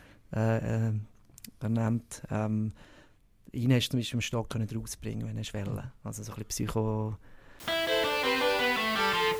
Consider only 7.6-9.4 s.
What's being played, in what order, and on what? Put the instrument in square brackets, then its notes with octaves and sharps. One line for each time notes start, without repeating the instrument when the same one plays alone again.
[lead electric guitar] E4
[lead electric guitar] E4 [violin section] A4 C5
[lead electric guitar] D4
[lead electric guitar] C4 [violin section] G4 B4
[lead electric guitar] D4
B3
A3
[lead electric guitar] G3 [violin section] A4
[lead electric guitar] F3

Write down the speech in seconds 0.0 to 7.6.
äh, äh, ernannt. Ähm, ihn hast du zum Beispiel im Stock können rausbringen, wenn er wollte. Also so ein bisschen Psycho...